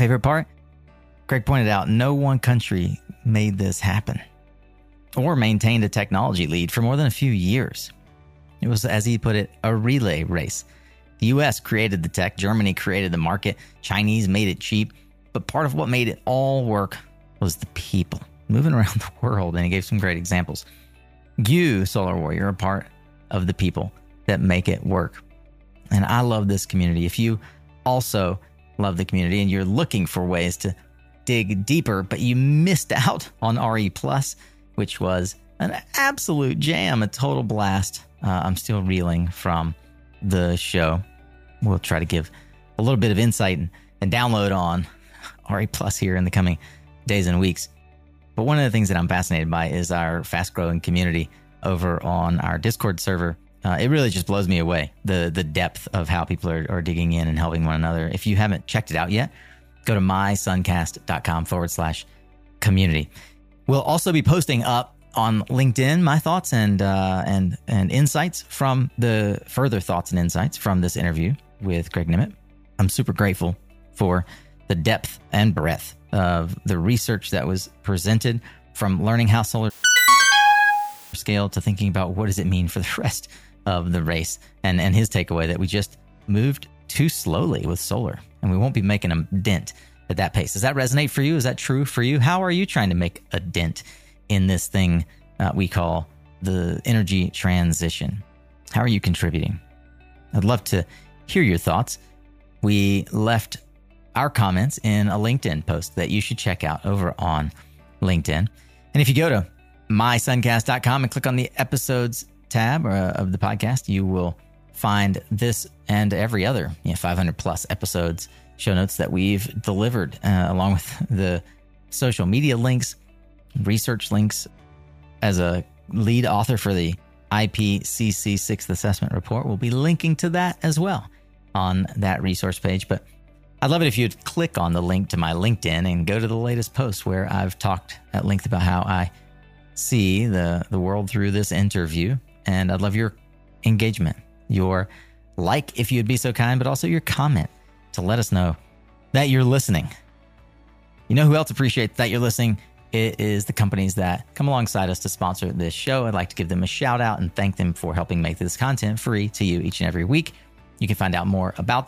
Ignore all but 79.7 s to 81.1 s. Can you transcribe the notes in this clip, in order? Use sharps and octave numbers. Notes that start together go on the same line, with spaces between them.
F#6
B6
C#6
G6
G#5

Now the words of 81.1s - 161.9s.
scale to thinking about what does it mean for the rest of the race and, and his takeaway that we just moved too slowly with solar, and we won't be making a dent at that pace. Does that resonate for you? Is that true for you? How are you trying to make a dent in this thing uh, we call the energy transition? How are you contributing? I'd love to hear your thoughts. We left our comments in a LinkedIn post that you should check out over on LinkedIn. And if you go to mysuncast.com and click on the episodes tab uh, of the podcast, you will find this and every other you know, 500 plus episodes show notes that we've delivered, uh, along with the social media links, research links. As a lead author for the IPCC Sixth Assessment Report, we'll be linking to that as well on that resource page. But I'd love it if you'd click on the link to my LinkedIn and go to the latest post where I've talked at length about how I see the, the world through this interview. And I'd love your engagement, your like, if you'd be so kind, but also your comment to let us know that you're listening. You know who else appreciates that you're listening? It is the companies that come alongside us to sponsor this show. I'd like to give them a shout out and thank them for helping make this content free to you each and every week. You can find out more about